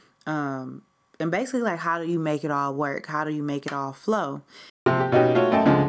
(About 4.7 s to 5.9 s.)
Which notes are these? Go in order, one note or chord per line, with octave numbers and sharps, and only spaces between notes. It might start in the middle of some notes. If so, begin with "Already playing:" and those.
C3 F3 C4
G4
B2 C#4 D#4 F#4 G4
A3 F4 F#4 C#5
F#2 A3 D#5 G5 A5
C#2 D3 F3 G#3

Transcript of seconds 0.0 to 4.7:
Um, and basically, like, how do you make it all work? How do you make it all flow?